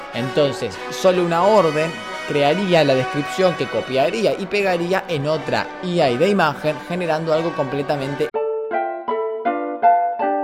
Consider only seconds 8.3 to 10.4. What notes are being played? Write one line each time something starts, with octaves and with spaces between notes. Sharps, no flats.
A4 D5 A5
F4 C5 E5 G5
A4 E5 B5
D4 F4 B4 F5
B4 F5 A5
D4 G4 D5 A5